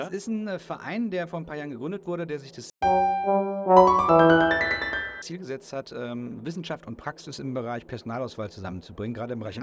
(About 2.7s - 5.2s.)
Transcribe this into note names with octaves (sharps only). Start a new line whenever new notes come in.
F#3 G5
G3
F#3
B5
C#6
D6
E3 E6
G6
F#6
G6
A6
B6
B6
A6
G6